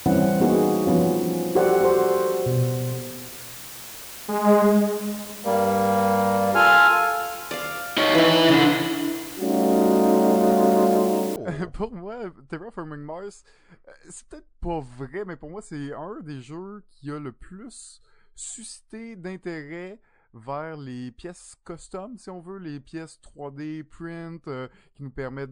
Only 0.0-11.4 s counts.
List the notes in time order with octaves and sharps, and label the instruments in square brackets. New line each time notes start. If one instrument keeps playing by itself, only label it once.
[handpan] E3 G3 C4 C#4 E4 F#5
A#3 B3 D#4 F#4 G#4
F3 B3 C#4 F4
F#4 G4 A4 C5 D5 F#5
F#4 A4 C5
B2
[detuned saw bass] G#3
[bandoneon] G2 G3 A#3
F4 A4 G#5 F6
[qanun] D5 F5
[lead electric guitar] D#4 C#5
[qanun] E3 D#4 [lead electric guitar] B4 E5
[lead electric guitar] C#3 D4 [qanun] E4
[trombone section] G3 A3 C#4 D#4 F4 F#4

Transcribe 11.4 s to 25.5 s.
oh. pour moi, Terraforming Mars, euh, c'est peut-être pas vrai, mais pour moi c'est un des jeux qui a le plus suscité d'intérêt vers les pièces custom, si on veut, les pièces 3D print euh, qui nous permettent